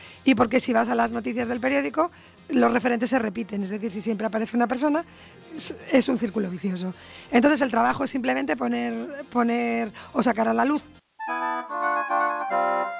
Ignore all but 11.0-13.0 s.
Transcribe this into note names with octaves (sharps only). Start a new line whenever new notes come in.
A5
B3 E4 G#5
A5
A3 D4 F4
F#5
G#5
A3 D4 F4 G5
F#5
G#5
G5
G3 C4 F4 F5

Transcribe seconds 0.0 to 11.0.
y porque si vas a las noticias del periódico los referentes se repiten, es decir, si siempre aparece una persona, es, un círculo vicioso. Entonces el trabajo es simplemente poner, poner o sacar a la luz